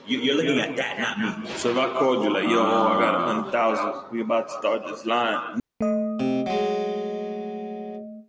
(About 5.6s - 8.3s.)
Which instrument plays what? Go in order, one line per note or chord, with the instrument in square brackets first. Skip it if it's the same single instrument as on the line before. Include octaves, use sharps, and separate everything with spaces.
[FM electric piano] A3 D#5
[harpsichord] C3
F#3 G#3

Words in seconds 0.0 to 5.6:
You- You're looking at that, not me. So if I called you like, yo, I got a hundred thousand, we about to start this line.